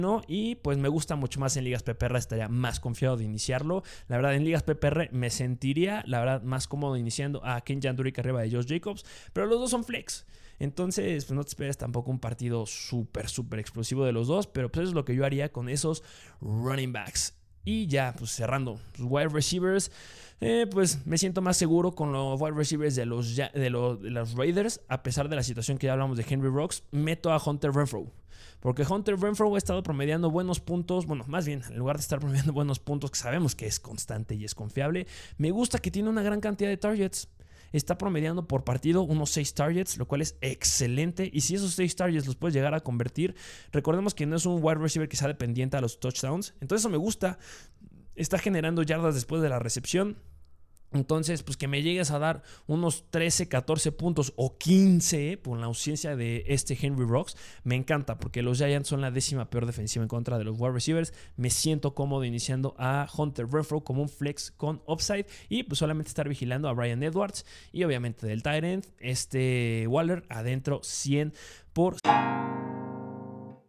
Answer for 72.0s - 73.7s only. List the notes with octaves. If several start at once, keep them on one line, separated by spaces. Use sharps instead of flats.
G#2 C3 A#3 G#5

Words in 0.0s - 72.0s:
no, y pues me gusta mucho más en ligas PPR, estaría más confiado de iniciarlo. La verdad, en ligas PPR me sentiría, la verdad, más cómodo iniciando a Kenjan Drake arriba de Josh Jacobs, pero los dos son flex. Entonces, pues no te esperes tampoco un partido súper, súper explosivo de los dos, pero pues eso es lo que yo haría con esos running backs. Y ya, pues cerrando, pues, wide receivers, eh, pues me siento más seguro con los wide receivers de los, de, los, Raiders, a pesar de la situación que ya hablamos de Henry Rocks, meto a Hunter Renfro. Porque Hunter Renfro ha estado promediando buenos puntos, bueno, más bien, en lugar de estar promediando buenos puntos, que sabemos que es constante y es confiable, me gusta que tiene una gran cantidad de targets. Está promediando por partido unos 6 targets, lo cual es excelente. Y si esos 6 targets los puedes llegar a convertir, recordemos que no es un wide receiver que sea dependiente a los touchdowns. Entonces eso me gusta. Está generando yardas después de la recepción. Entonces, pues que me llegues a dar unos 13, 14 puntos o 15 por la ausencia de este Henry Rocks, me encanta porque los Giants son la décima peor defensiva en contra de los wide receivers. Me siento cómodo iniciando a Hunter Renfro como un flex con upside y pues solamente estar vigilando a Brian Edwards y obviamente del Tyrant, este Waller adentro 100